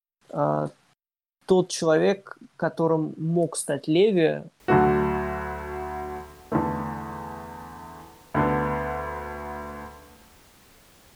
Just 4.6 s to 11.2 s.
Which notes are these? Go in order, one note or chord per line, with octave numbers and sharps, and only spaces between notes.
D2 D3 F#3 A3 F#4
E2 D3 A3
D2 D3 B3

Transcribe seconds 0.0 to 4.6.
а, тот человек, которым мог стать Леви,